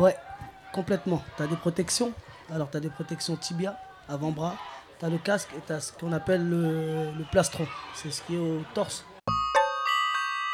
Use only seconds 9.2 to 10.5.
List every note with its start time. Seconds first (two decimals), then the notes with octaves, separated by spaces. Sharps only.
9.27 A1 C#6 D#6
9.55 C5 C#5 A5 G6
9.86 D6 B6 F#7
10.14 C#6 G6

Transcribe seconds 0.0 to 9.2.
Ouais, complètement. Tu as des protections. Alors, tu as des protections tibia, avant-bras. Tu as le casque et tu as ce qu'on appelle le, le plastron. C'est ce qui est au torse.